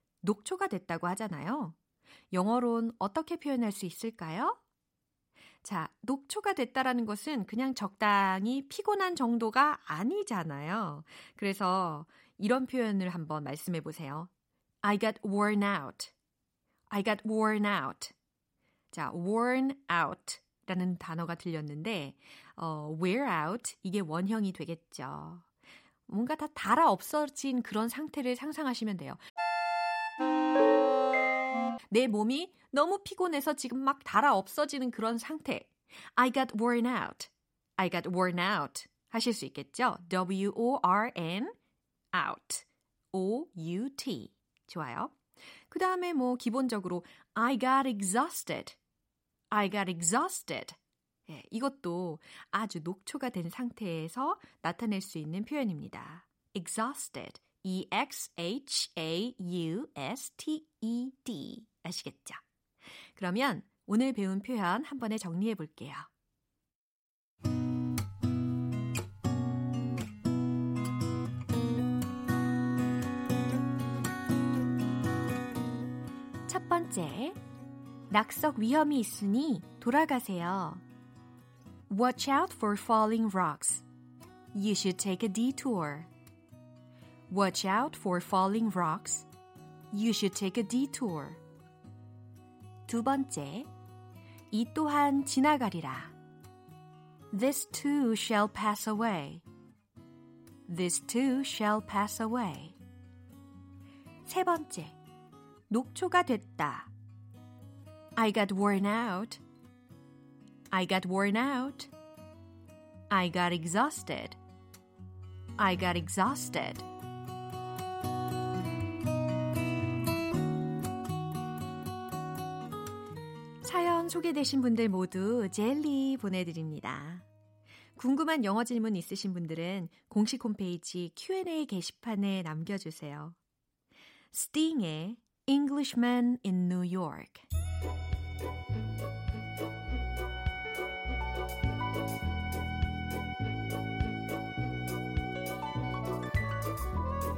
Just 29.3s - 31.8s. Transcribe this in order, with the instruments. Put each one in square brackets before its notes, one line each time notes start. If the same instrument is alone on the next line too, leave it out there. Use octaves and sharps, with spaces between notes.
[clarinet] F5 [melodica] A5
[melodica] C4 [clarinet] D#4
[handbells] A4 C#5
[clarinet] D#5 [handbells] C7
[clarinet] A#3